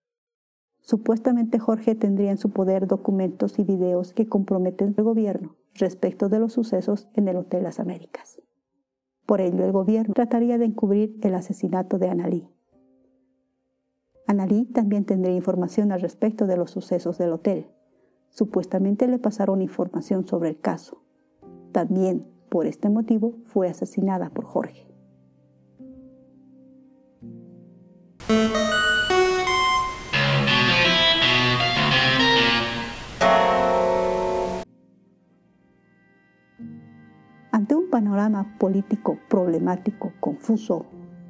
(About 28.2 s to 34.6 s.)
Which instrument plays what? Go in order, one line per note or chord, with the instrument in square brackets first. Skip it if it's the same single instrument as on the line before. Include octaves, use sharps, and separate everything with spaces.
[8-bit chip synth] A3
D#5
F#6
F#4
C6
[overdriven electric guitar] C#2
B2
F3
E4
B2
F5
D2
C3
A#4
A#2
[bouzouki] F#3 A3 A#3 C4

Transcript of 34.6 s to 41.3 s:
Panorama político problemático, confuso,